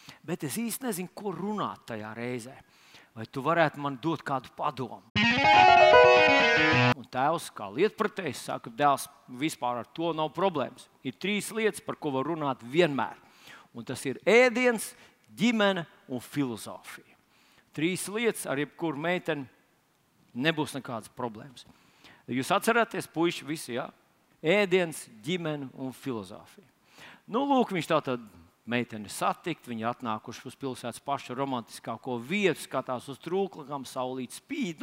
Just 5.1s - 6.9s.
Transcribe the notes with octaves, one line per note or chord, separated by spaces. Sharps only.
G#3
A#3
B3
C#4
D#4 G#5
F4
F#4 F#5
F5
F#4 D#5
G#4 B4
F#4
D#4
C#4
A#3
D#3
B2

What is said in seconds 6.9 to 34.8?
Un tēvs, kā lietpratējs, saka, dēls, vispār ar to nav problēmas. Ir trīs lietas, par ko var runāt vienmēr un tas ir ēdiens, ģimene un filozofija. Trīs lietas, ar jebkuru meiteni nebūs nekādas problēmas. Jūs atceraties, puiši, visi, jā, ēdiens, ģimene un filozofija. Nu, lūk, viņš tā tad meiteni satikt, viņi atnākuši uz pilsētas pašu romantiskāko vietu, skatās uz trūklakām, saulīt spīd.